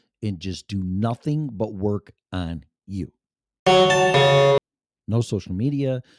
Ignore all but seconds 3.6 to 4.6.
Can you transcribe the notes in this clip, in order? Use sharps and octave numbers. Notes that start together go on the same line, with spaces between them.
F#3
A5
C#3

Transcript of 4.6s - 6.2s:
No social media,